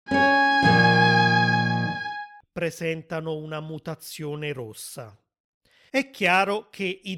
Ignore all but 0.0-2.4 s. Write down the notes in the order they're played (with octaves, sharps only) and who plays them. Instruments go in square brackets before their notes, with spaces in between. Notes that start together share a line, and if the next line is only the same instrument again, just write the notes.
[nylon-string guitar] C#4 C#5 [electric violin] G#5
[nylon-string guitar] A#2 D#3 F3